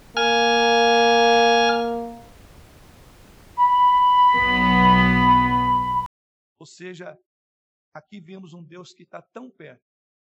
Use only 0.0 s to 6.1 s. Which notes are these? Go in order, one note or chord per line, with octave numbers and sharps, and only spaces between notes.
A#3 G#5 F6
B5
B1 B3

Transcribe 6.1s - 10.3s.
Ou seja, aqui vemos um Deus que está tão perto